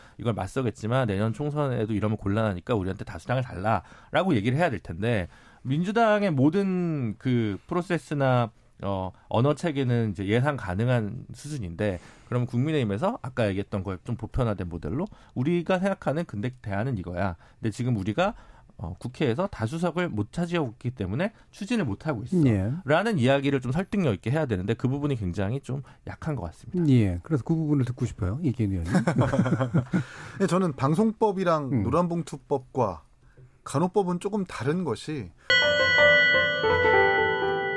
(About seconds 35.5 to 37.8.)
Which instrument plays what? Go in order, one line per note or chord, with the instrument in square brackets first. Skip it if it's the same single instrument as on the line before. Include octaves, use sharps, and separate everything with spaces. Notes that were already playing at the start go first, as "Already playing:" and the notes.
Already playing: [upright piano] B4 C5 [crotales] F#6 B6 F#7
[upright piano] D5
C5
D5
C5
A4
B4
A4
G4
A4
G4